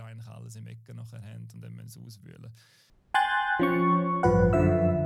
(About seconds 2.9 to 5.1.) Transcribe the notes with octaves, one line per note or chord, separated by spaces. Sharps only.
G5 G#5 C6 F#6 G6 A6
F3 C#4 C#6
A1 G2 F3 B4 F#5
F#2 D3 F3 E5 E6